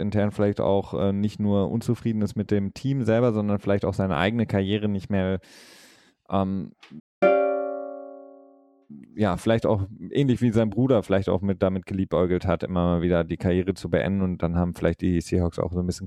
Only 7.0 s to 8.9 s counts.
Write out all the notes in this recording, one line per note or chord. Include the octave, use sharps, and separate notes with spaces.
C#4 G4 D5 F5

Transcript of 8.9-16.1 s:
ja, vielleicht auch ähnlich wie sein Bruder vielleicht auch mit damit geliebäugelt hat, immer mal wieder die Karriere zu beenden und dann haben vielleicht die Seahawks auch so ein bisschen